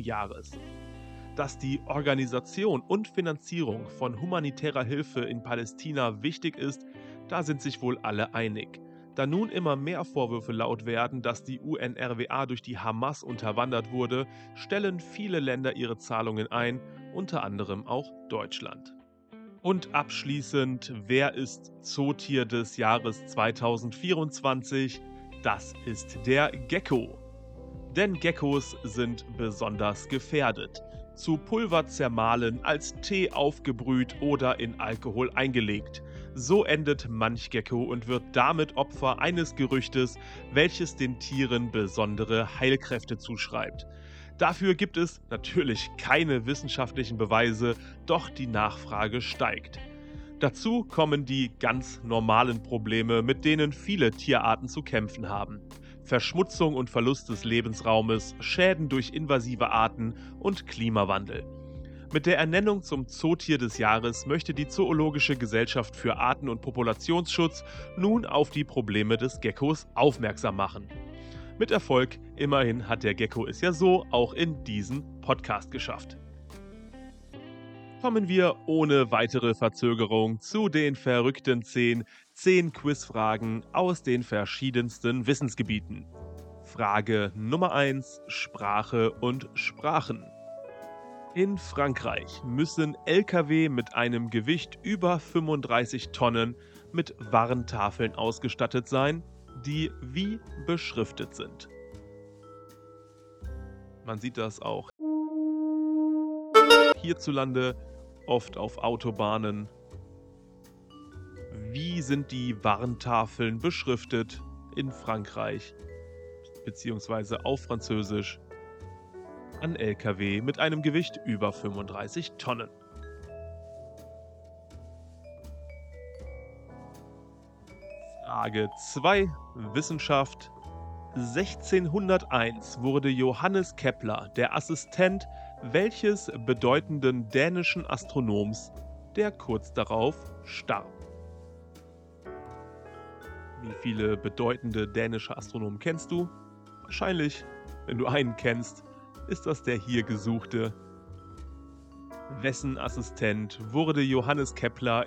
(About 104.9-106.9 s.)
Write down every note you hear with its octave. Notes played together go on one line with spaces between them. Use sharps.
D#4
D#4
D4 A4
A#4